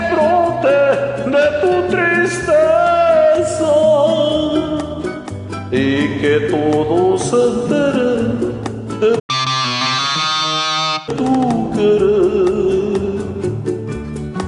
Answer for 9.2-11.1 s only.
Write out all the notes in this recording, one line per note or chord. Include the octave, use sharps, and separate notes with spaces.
C3
C3
B2
C3
C#3
D#3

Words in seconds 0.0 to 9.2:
brote de tu tristeza y que todo se entere de